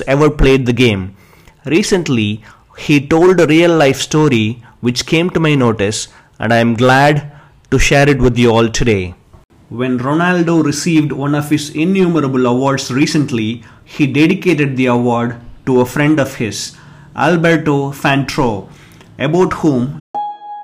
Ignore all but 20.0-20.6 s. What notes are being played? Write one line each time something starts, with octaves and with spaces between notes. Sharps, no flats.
G#5